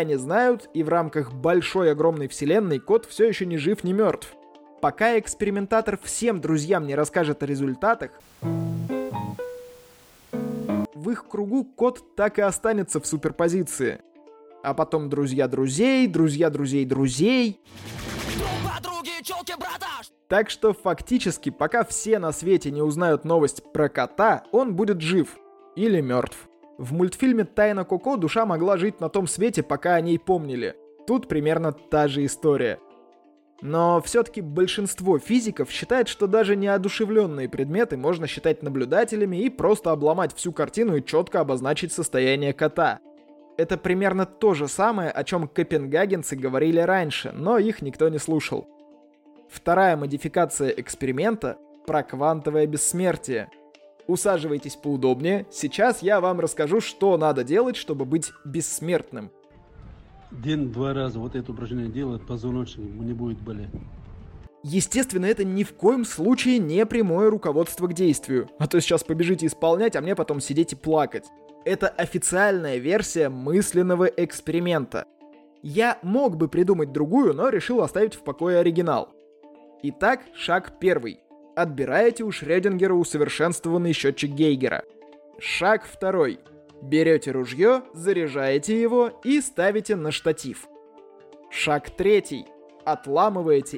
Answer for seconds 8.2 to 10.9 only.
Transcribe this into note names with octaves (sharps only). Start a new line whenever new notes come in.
A#2 E3 E4
C4 G#4 C5
B1 G#2 G#5 A#5
B4
D2 A3 B3
G2 G#3 D#4 E4 D5 D#5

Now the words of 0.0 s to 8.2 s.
не знают, и в рамках большой огромной вселенной кот все еще не жив, не мертв. Пока экспериментатор всем друзьям не расскажет о результатах,